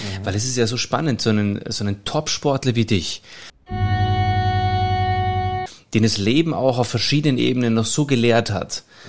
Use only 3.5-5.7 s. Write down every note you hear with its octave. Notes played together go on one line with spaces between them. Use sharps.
F#1 G#2 F#4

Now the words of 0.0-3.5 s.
Weil es ist ja so spannend, so einen, so einen Top-Sportler wie dich,